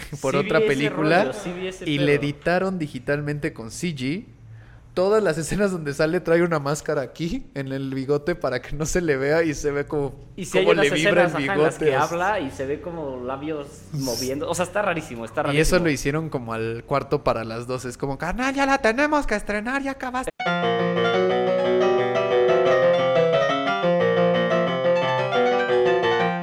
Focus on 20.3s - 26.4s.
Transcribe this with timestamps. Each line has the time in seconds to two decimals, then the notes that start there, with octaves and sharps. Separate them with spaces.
20.40 F#5
20.46 F3 F5
20.63 A#2
20.79 F3
20.96 A#2
21.04 F5
21.13 F#3 F#5
21.30 B2
21.47 F#3
21.58 G#5
21.65 B2
21.81 G3 D#5
21.98 B2
22.15 G3 E5
22.31 B2
22.48 F3 E5
22.65 C3 E5
22.71 D#5
22.82 F3
22.93 F5
22.98 C3
23.15 E3 E5
23.33 C#3 E5
23.41 D#5
23.49 C#3 E5
23.66 G3 F5
23.83 F3
24.00 A#2
24.17 F3
24.34 A#2
24.50 F3 E5
24.67 C3
24.84 F3
24.96 A5
25.02 C3
25.08 A5
25.18 G3 G#5
25.32 B2 F5
25.46 F#5
25.51 G3
25.59 G5
25.69 B2 G#5
25.85 F3 A5
26.03 A#2 A5
26.11 F#5
26.19 F3 G5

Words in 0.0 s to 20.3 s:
por Sí otra película. rollo, sí y pedo. le editaron digitalmente con CG. Todas las escenas donde sale trae una máscara aquí en el bigote para que no se le vea y se ve como, Y si como unas escenas ajá, en las que habla y se ve como labios moviendo. O sea, está rarísimo, está Y rarísimo. eso lo hicieron como al cuarto para las dos. Es como, carnal, ya la tenemos que estrenar, ya acabaste.